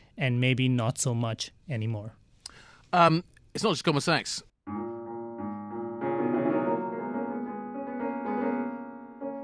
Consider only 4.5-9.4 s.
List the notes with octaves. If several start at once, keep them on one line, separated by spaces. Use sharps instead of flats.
G#2
A#2
A#2
G#2
A#2
A#2 C#3
B2 D#3
C#3 E3
E3
D#3 F#3
F#3 A#3
A#3
G#3 B3
A#3 C#4
G#3 B3
G#3 B3
C#4
B3
A#3 C#4
G#3 B3
B3
A#3 C#4
A#3 C#4